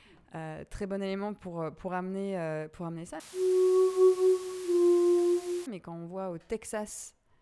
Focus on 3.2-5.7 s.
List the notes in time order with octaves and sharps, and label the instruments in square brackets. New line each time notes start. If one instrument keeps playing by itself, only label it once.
[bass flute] F#4
F4